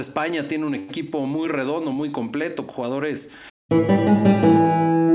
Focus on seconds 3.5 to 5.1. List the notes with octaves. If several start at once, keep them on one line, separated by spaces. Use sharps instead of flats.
E3
G3
G#3
G3
E3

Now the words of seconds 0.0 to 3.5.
España tiene un equipo muy redondo, muy completo, jugadores